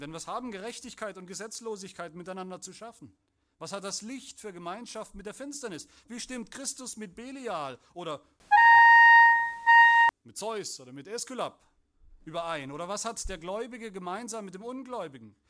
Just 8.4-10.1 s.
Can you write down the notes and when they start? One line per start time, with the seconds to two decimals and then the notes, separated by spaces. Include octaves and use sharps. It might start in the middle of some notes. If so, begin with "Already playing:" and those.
8.52 G#5
8.57 A#5
9.68 A#5